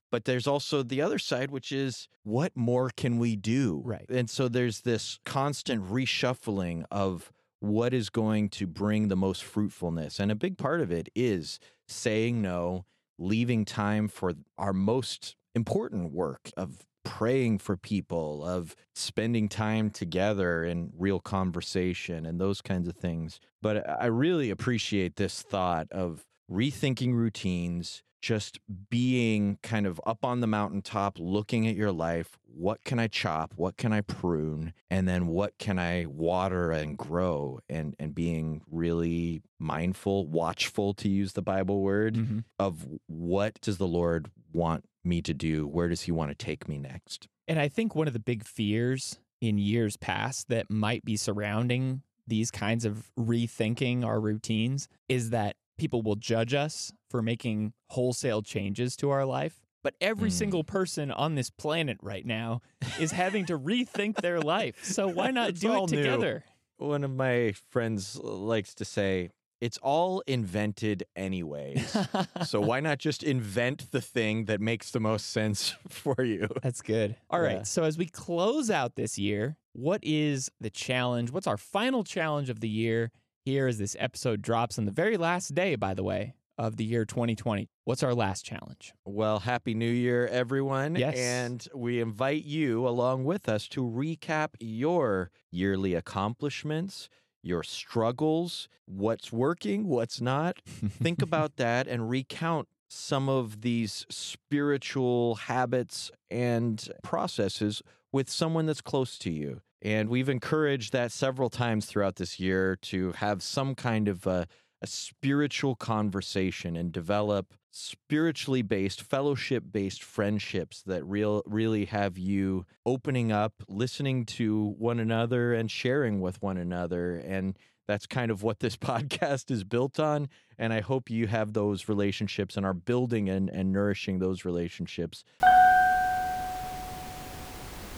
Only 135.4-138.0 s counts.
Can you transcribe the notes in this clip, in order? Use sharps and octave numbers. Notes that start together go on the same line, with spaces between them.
F#5 G6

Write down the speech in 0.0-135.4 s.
But there's also the other side, which is what more can we do? Right. And so there's this constant reshuffling of what is going to bring the most fruitfulness. And a big part of it is saying no, leaving time for our most important work of praying for people, of spending time together in real conversation and those kinds of things. But I really appreciate this thought of rethinking routines, just being kind of up on the mountaintop, looking at your life. What can I chop? What can I prune? And then what can I water and grow? And, and being really mindful, watchful, to use the Bible word, Mhm. of what does the Lord want me to do? Where does He want to take me next? And I think one of the big fears in years past that might be surrounding these kinds of rethinking our routines is that people will judge us for making wholesale changes to our life. But every Hmm. single person on this planet right now is having to rethink their life. So why not do it new. together? One of my friends likes to say, it's all invented anyways. so why not just invent the thing that makes the most sense for you? That's good. All right. Yeah. So as we close out this year, what is the challenge? What's our final challenge of the year? Here as this episode drops on the very last day, by the way, of the year 2020. What's our last challenge? Well, happy new year, everyone. Yes. And we invite you along with us to recap your yearly accomplishments, your struggles, what's working, what's not. Think about that and recount some of these spiritual habits and processes with someone that's close to you. And we've encouraged that several times throughout this year to have some kind of a, a spiritual conversation and develop spiritually based, fellowship based friendships that real really have you opening up, listening to one another and sharing with one another. And that's kind of what this podcast is built on. And I hope you have those relationships and are building and, and nourishing those relationships